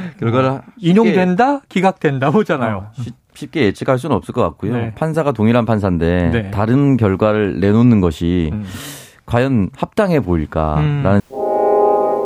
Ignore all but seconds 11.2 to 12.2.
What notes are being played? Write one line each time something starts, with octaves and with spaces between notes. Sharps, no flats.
A1 E2 C3 G#3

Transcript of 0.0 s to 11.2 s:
결과를 인용된다, 기각된다 보잖아요. 어, 쉽게 예측할 수는 없을 것 같고요. 네. 판사가 동일한 판사인데 네. 다른 결과를 내놓는 것이 음. 과연 합당해 보일까라는 음.